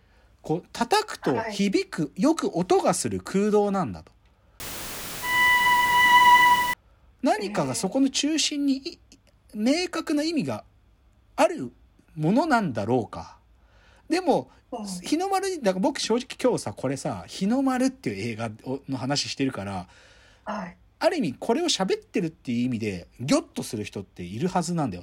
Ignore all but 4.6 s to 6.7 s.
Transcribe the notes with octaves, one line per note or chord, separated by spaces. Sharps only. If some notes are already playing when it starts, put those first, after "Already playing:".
B5
B5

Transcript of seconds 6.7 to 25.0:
何かがそこの中心にい、明確な意味があるものなんだろうか。でも、うん日の丸に、だから僕正直今日さ、これさ、日の丸っていう映画をの話してるから、はいある意味これを喋ってるっていう意味で、ギョッとする人っているはずなんだよ。